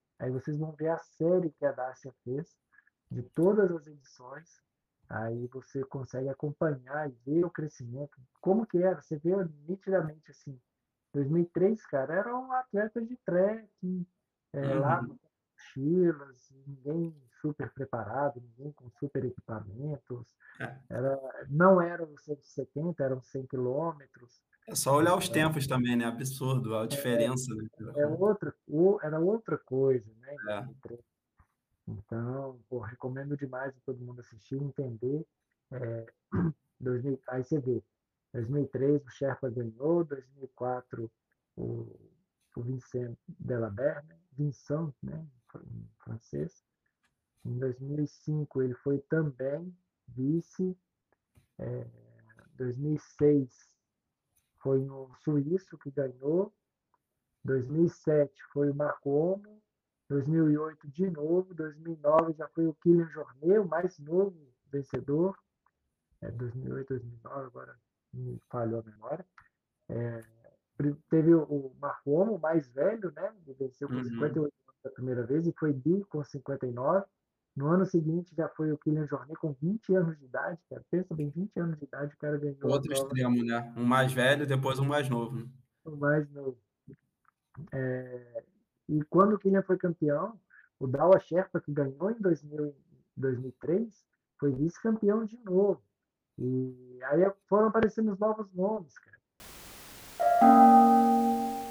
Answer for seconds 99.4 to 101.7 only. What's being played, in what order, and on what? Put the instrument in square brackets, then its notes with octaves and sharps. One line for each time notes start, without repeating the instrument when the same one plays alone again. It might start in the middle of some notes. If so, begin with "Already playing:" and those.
[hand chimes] D5 E5 F5
[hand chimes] A#3 C#4 [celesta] G5 D#6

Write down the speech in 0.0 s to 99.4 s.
aí vocês vão ver a série que a Dácia fez, de todas as edições, aí você consegue acompanhar e ver o crescimento, como que era, você vê nitidamente assim, 2003, cara, era um atleta de trekking, é, uhum. lá no mochilas, ninguém super preparado, ninguém com super equipamentos. É. Era, não eram 170, eram 100 quilômetros. É só olhar os é, tempos também, né? Absurdo a diferença. É, né? é outra, era outra coisa, né? É. Então, pô, recomendo demais a todo mundo assistir, entender. É, 2000, aí você vê, 2003 o Sherpa ganhou, 2004 o, o Vincent Delabert, né? Vincent, né? Em francês. Em 2005 ele foi também vice. É, 2006 foi o suíço que ganhou. 2007 foi o Marco Omo. 2008 de novo. 2009 já foi o Kylian Jornet, o mais novo vencedor. é 2008, 2009, agora me falhou a memória. É, teve o Marco Omo, mais velho, né? Ele venceu com uhum. 58 anos da primeira vez e foi bi com 59. No ano seguinte já foi o Kylian Jornet com 20 anos de idade, cara. Pensa bem, 20 anos de idade, o cara ganhou. Outro extremo, né? Um mais velho, depois um mais novo. Né? Um mais novo. É... E quando o Kylian foi campeão, o Dawa Sherpa, que ganhou em 2000, 2003, foi vice-campeão de novo. E aí foram aparecendo os novos nomes, cara.